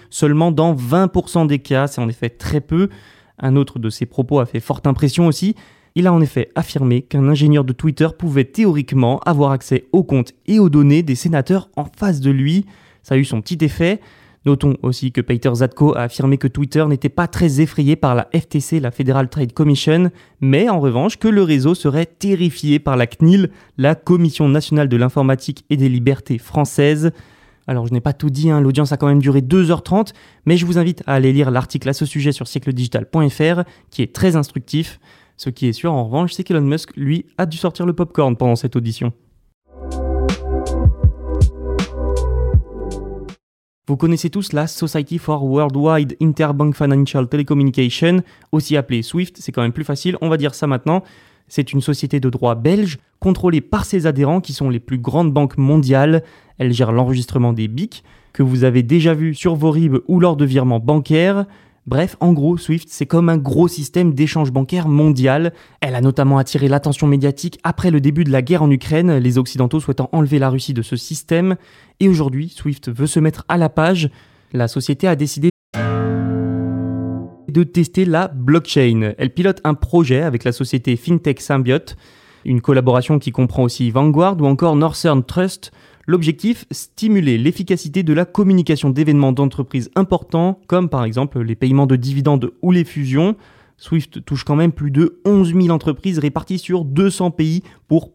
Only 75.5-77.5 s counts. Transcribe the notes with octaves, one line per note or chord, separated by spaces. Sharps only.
F2 A2